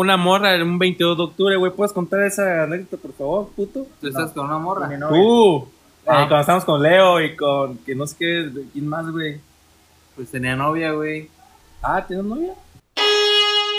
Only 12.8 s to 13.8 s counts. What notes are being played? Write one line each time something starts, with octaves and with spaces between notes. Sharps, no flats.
G#4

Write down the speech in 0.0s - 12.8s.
una morra en un 22 de octubre, güey. ¿Puedes contar esa anécdota, por favor, puto? Tú estás con una morra. Con mi novia. Uh, Ah. eh, cuando estábamos con Leo y con que no sé qué, quién más, güey. Pues tenía novia, güey. Ah, ¿tienes novia?